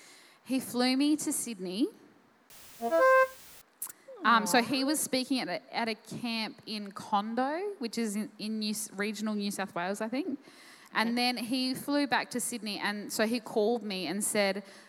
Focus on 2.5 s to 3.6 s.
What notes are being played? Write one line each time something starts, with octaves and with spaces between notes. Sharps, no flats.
A#3
E4
C5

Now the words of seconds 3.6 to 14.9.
Um, so he was speaking at a, at a camp in Condo, which is in, in New, regional New South Wales, I think. And then he flew back to Sydney, and so he called me and said,